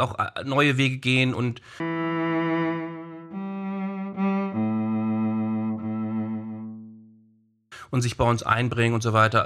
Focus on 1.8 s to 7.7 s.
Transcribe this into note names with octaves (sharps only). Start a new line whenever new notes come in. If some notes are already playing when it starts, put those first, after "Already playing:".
Already playing: E3
G3
G3
A2
A2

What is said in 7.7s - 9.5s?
und sich bei uns einbringen und so weiter.